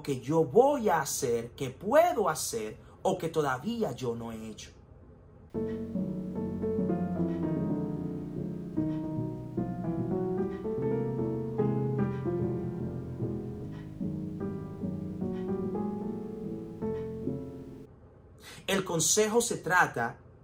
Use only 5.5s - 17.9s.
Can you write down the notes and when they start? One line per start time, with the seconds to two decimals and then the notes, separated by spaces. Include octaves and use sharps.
5.54 F#1 A3 A4
5.95 F#2 D#3 G3
6.35 F#1 A3 A4
6.62 A3 A4
6.75 F#2 D#3 G3
6.89 F3 F4
7.16 F2 E3 E4
7.43 D#3 D#4
7.56 C#3 F3 G#3
7.70 D3 D4
7.96 F2
8.36 C#3 F3 G#3
8.77 B1 D#3 D#4
9.03 D#3 D#4
9.17 B2 G3
9.57 B1 F3 F4
9.84 E3 E4
9.98 B2 G3
10.11 F#3 F#4
10.38 E2 G3 G4
10.64 A3 A4
10.78 C3 E3 G#3 A4
10.91 A#3 A#4
11.18 E2 A3 A4
11.58 C3 E3 G#3 G#4
11.98 F1 G3 G4
12.25 F3 F4
12.39 E2 B2 G#3
12.79 F1
13.19 E2 B2 G#3
13.60 G#1
14.00 F#2 D#3 G#3
14.40 G#1 G3 G4
14.81 F#2 D#3 G#3
15.21 A#1 F#3 F#4
15.48 G3 G4
15.61 A2 E3 G3
15.74 G#3 G#4
16.01 A#1 A3 A4
16.42 A2 E3 G3
16.82 F1 A3 A4
17.22 F2 C#3